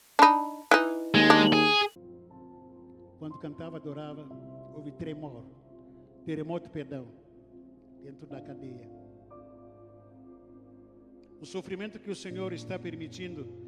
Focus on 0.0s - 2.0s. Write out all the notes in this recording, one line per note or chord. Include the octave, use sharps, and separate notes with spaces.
D4 D#4 A5 B5
E3 D#4 F#6
D#2 G#3
D4
G#4